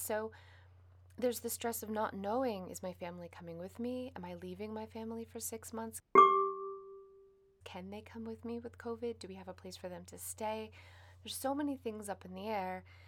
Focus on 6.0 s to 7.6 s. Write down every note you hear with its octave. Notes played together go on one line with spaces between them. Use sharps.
G4 D6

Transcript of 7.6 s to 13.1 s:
Can they come with me with COVID? Do we have a place for them to stay? There's so many things up in the air